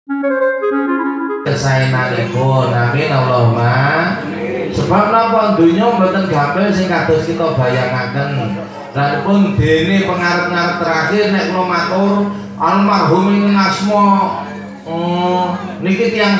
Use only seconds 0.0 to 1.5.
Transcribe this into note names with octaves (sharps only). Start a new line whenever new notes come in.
C#4
C#5
C5
C5
G#4
C#4
F4
E4
C#4
E4
G#4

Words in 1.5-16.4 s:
kesaenanipun. Amin Allahumma. Sebab napa dunya mboten gampil sing kados kita bayangaken. Dan pun dene pengarep-ngarep terakhir nek kula matur almarhum asma Oh, niki tiang